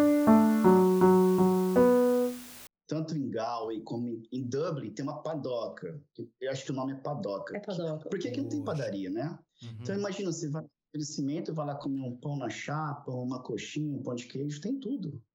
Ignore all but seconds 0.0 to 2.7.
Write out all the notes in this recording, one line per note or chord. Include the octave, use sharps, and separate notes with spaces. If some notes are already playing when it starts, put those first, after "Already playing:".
Already playing: D4
A3
F#3
F#3
F#3
B3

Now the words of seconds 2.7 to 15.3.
tanto em Galway como em, em Dublin tem uma padoca. que Eu acho que o nome é padoca. É padoca. Porque aqui não tem padaria, né? Uhum. Então imagina, você vai no estabelecimento e vai lá comer um pão na chapa, uma coxinha, um pão de queijo, tem tudo.